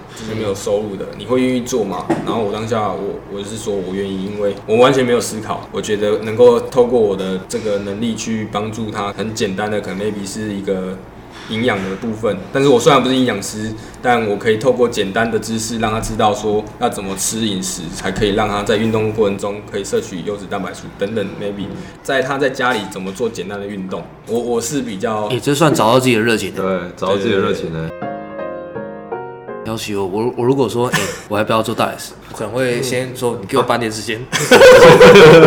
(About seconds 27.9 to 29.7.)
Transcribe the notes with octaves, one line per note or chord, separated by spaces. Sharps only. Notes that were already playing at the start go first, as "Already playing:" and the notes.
Already playing: F2 C5 D#5
D#3 G#3 C#5 F5
C#5
F2 C5 D#5
D#3 G#3 A#4 C#5
C3 F#4 A#4
F#3 A#3 G#4 C5